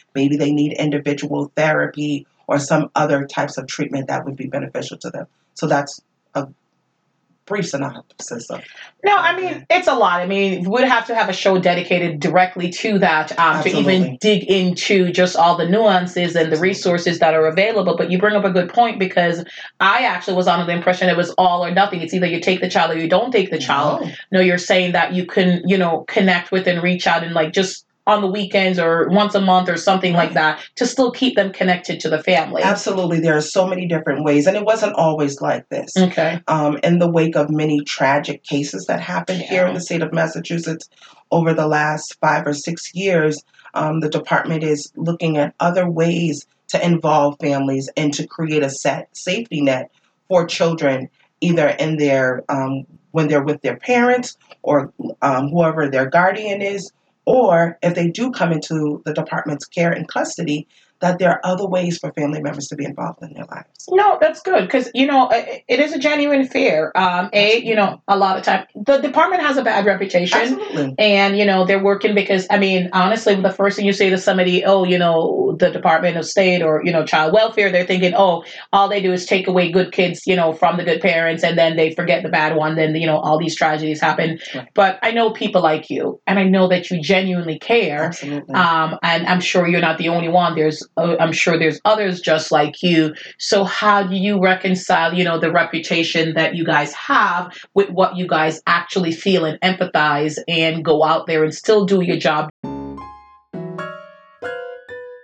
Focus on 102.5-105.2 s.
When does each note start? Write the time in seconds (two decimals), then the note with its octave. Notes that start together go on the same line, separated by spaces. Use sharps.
102.63 C#2 G#3 C#4 A5
102.97 G#5 C6
103.53 E3 F#3 F#4 E5
103.78 D5 D#5 C#6 E6 F6 G#6
104.42 B4 C5 F5 F6 F#6 G#6
104.89 B4 A6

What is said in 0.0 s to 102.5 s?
Maybe they need individual therapy or some other types of treatment that would be beneficial to them. So that's a brief synopsis of. No, I mean it's a lot. I mean, we'd have to have a show dedicated directly to that um, to even dig into just all the nuances and the resources that are available. But you bring up a good point because I actually was under the impression it was all or nothing. It's either you take the child or you don't take the child. No, no you're saying that you can, you know, connect with and reach out and like just on the weekends or once a month or something like that to still keep them connected to the family. Absolutely. There are so many different ways, and it wasn't always like this. Okay. Um, in the wake of many tragic cases that happened yeah. here in the state of Massachusetts over the last five or six years, um, the department is looking at other ways to involve families and to create a set safety net for children, either in their um, when they're with their parents or um, whoever their guardian is or if they do come into the department's care and custody, that there are other ways for family members to be involved in their lives. No, that's good because you know it is a genuine fear. Um, a, you know, a lot of time the department has a bad reputation, Absolutely. and you know they're working because I mean, honestly, the first thing you say to somebody, oh, you know, the Department of State or you know Child Welfare, they're thinking, oh, all they do is take away good kids, you know, from the good parents, and then they forget the bad one. Then you know all these tragedies happen. Right. But I know people like you, and I know that you genuinely care. Absolutely. Um, and I'm sure you're not the only one. There's I'm sure there's others just like you. So how do you reconcile, you know, the reputation that you guys have with what you guys actually feel and empathize and go out there and still do your job